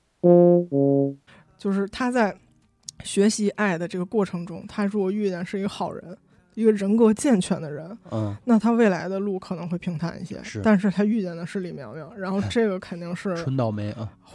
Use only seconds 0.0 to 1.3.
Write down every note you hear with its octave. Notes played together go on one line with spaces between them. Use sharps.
F3
C#3